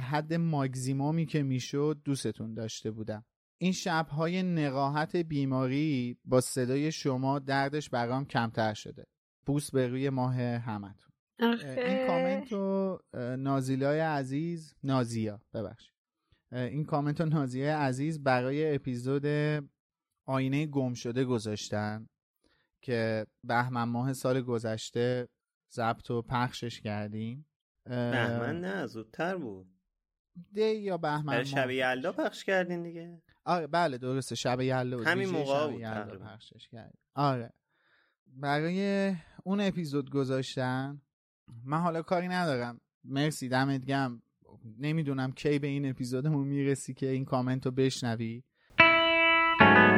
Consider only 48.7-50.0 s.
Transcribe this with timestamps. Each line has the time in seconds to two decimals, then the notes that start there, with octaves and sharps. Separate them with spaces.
48.80 E4
49.60 G#2 F#3 A3 C#4
49.76 B3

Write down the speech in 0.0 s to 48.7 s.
حد ماگزیمومی که می‌شد دوستتون داشته بودم. این شبهای نقاهت بیماری با صدای شما دردش برام کمتر شده. بوس به روی ماه همتون. این کامنت رو نازیلای عزیز نازیا ببخشید. این کامنت رو نازیای عزیز برای اپیزود آینه گم شده گذاشتن که بهمن ماه سال گذشته ضبط و پخشش کردیم. بهمن نه زودتر بود. دی یا بهمن شب یلدا پخش کردین دیگه؟ آره بله درسته. شب یلدا بود. همین موقع بود. پخشش کرد آره. برای اون اپیزود گذاشتن من حالا کاری ندارم. مرسی دمت گم نمی‌دونم کی به این اپیزودمون می‌رسی که این کامنت رو بشنوی